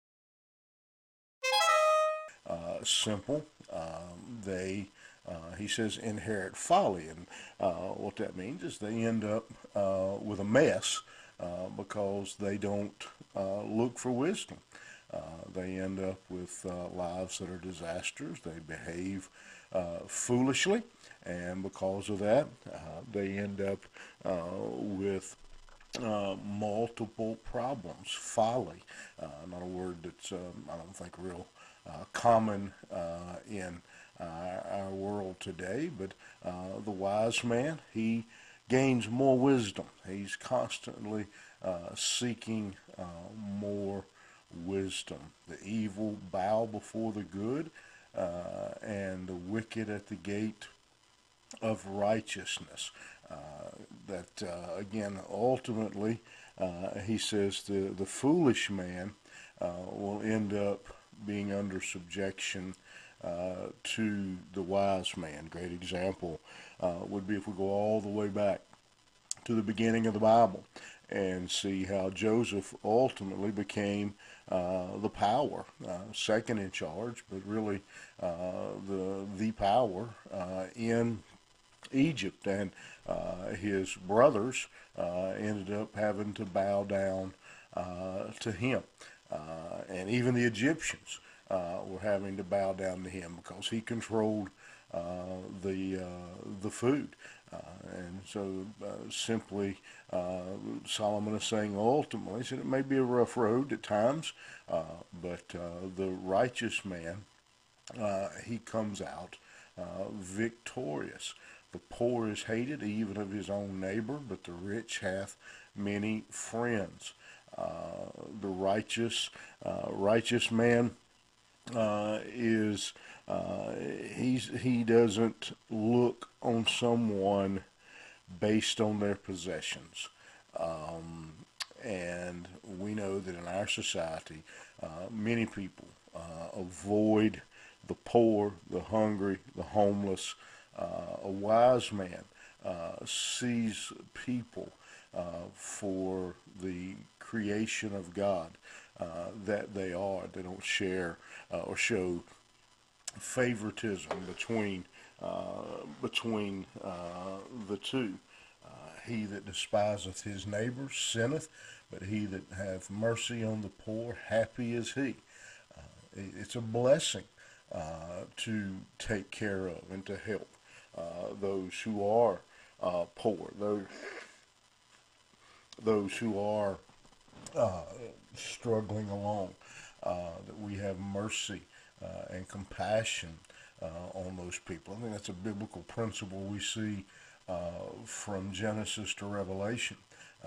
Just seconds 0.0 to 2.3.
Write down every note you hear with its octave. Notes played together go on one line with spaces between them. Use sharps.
C5
G#5
E5
D#5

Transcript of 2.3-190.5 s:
uh, simple, um, they, uh, he says, inherit folly. And uh, what that means is they end up uh, with a mess because they don't look for wisdom. they end up with lives that are disasters. They behave foolishly and because of that, uh, they end up uh, with uh, multiple problems. Folly, uh, not a word that's um, I don't think real uh, common uh, in our world today, but the wise man he gains more wisdom. He's constantly seeking more wisdom. The evil bow before the good, and the wicked at the gate of righteousness. Uh, that uh, again, ultimately, uh, he says the the foolish man uh, will end up being under subjection uh, to the wise man. Great example uh, would be if we go all the way back to the beginning of the Bible and see how Joseph ultimately became uh, the power, uh, second in charge, but really uh, the the power in Egypt, and uh, his brothers uh, ended up having to bow down uh, to him, uh, and even the Egyptians uh, were having to bow down to him because he controlled the the food. and so, simply, Solomon is saying ultimately, he said it may be a rough road at times, but the righteous man uh, he comes out uh, victorious. The poor is hated even of his own neighbor, but the rich hath many friends. Uh, the righteous, uh, righteous man uh, is he's he doesn't look on someone based on their possessions. Um, and we know that in our society, uh, many people uh, avoid the poor, the hungry, the homeless. Uh, a wise man sees people uh, for the creation of God uh, that they are. They don't share or show favoritism between between the two. he that despiseth his neighbor sinneth, but he that hath mercy on the poor, happy is he. it's a blessing uh, to take care of and to help uh, those who are uh, poor, those those who are uh, struggling along. Uh, that we have mercy uh, and compassion uh, on those people. I think that's a biblical principle we see uh, from Genesis to Revelation.